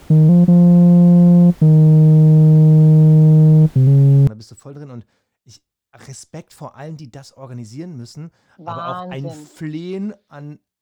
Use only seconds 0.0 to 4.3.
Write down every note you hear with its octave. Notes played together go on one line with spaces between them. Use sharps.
D#3
F3
F3
D#3
C3
C#3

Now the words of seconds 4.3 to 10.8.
Da bist du voll drin und ich Respekt vor allen, die das organisieren müssen, aber auch ein Wahnsinn. Flehen an